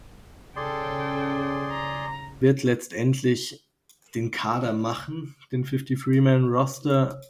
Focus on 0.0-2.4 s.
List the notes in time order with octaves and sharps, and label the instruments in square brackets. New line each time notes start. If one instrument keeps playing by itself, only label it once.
[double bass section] C#3 [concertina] G#4 D5 C6 [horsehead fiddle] A4 G5
[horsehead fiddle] A#5